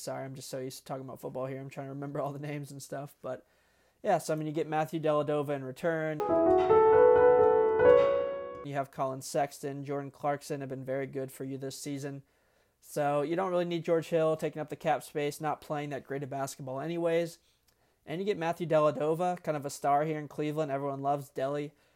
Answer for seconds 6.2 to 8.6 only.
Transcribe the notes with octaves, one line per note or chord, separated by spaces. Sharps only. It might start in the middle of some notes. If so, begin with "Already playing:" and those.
Already playing: G#4 B4
E4
F#4
A4
B4
B4
A4
B4
C#5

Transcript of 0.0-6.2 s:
Sorry, I'm just so used to talking about football here. I'm trying to remember all the names and stuff, but yeah. So I mean, you get Matthew Dellavedova in return.